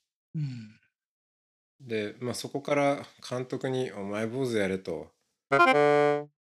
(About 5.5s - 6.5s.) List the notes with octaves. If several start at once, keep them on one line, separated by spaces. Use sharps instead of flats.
C#3
F4
C4
D3